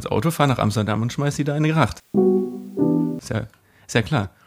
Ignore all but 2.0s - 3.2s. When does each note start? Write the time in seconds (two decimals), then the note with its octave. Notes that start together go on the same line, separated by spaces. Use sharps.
2.14 G3 B3 F#4
2.77 E3 B3 D4 G4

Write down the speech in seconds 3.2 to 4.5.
Ist ja, ist ja klar.